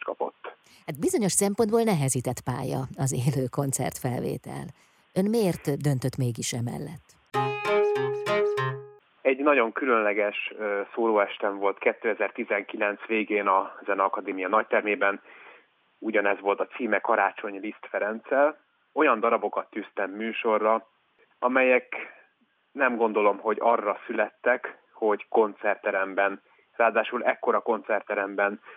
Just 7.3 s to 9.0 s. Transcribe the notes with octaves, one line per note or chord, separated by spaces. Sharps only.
C3 G#4
F3 G#3
C3
F3 G#3
C3